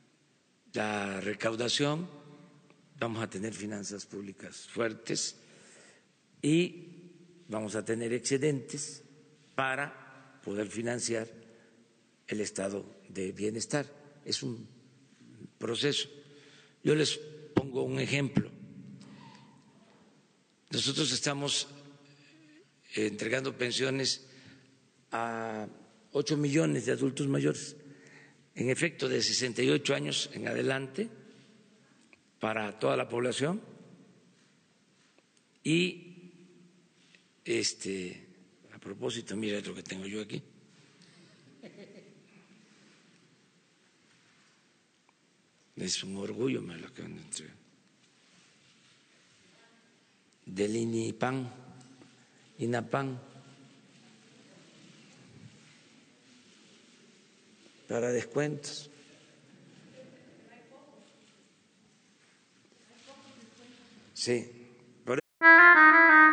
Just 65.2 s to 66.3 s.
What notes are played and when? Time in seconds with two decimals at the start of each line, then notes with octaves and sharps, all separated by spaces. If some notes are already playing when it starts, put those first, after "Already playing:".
65.43 E4
65.59 F4
65.75 D#4
65.92 E4
66.09 D#4